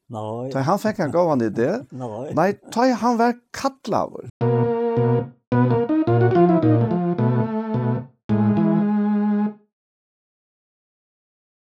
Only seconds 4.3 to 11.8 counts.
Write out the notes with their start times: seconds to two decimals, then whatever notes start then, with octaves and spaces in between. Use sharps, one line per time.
4.41 B2 A#3
4.97 B2
5.52 B2 B3
5.71 A#3
5.89 D#4
6.07 A#2 F4
6.21 F#4
6.31 F#4
6.35 F3 F4
6.49 E4
6.62 A#2 D#4
6.81 A3
6.91 F3
7.18 B2 A3
7.74 B2
8.29 A2 G#3
8.57 E3